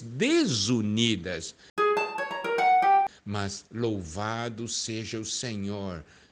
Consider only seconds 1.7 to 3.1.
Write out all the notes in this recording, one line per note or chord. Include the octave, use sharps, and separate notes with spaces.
G#4
A5
C#5
A#5
A#4
F#5
G4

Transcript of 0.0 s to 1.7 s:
desunidas.